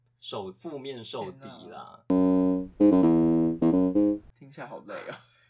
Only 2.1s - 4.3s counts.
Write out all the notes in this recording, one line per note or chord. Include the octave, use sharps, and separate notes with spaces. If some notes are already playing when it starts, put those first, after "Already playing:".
Already playing: F#2
G#2
F#2
E2
E2
F#2
G#2